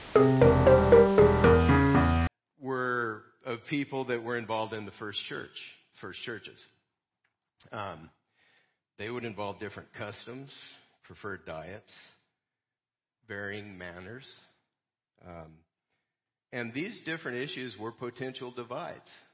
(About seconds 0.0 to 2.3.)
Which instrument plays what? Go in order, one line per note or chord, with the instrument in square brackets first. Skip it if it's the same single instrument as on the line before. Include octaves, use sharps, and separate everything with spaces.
[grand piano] C3 [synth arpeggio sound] G#4
[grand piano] E1 [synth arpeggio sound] A#4
[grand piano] G3 [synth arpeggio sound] C5
[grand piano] G3 [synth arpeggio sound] A#4
[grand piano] E1 [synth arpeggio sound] G#4
[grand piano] E2 [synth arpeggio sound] A#4
[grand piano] C#3
E2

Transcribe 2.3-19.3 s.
were of people that were involved in the first church, first churches. Um, they would involve different customs, preferred diets, varying manners, um, and these different issues were potential divides